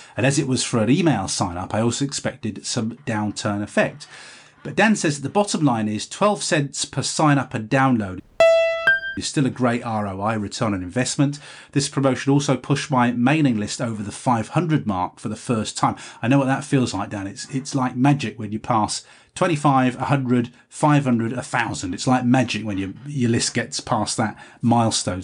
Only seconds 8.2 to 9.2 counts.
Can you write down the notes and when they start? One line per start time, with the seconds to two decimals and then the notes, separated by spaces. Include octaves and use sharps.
8.40 E5
8.87 G6